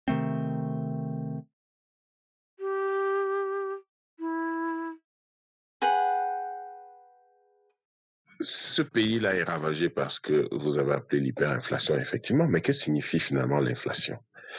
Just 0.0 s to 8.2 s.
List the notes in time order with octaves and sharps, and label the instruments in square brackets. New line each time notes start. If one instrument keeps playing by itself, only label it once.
[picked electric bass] C3 D#3 A3 C4
[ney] G4
E4
[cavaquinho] G#4 B4 F#5 G5